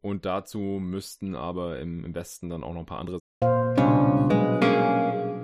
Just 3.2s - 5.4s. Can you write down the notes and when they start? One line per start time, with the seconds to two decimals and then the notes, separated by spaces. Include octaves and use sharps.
3.42 A#2 C5 F5
3.78 C#2 B2 G3 C#4 D4
4.30 F#3 G#3 B4
4.62 A#3 C#4 G#4